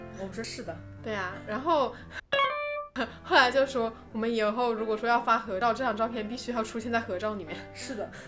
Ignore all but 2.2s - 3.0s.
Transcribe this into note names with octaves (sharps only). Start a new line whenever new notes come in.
C#5
C#6
C5
D5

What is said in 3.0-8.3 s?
后来就说我们以后如果说要发合照，这张照片必须要出现在合照里面。是的，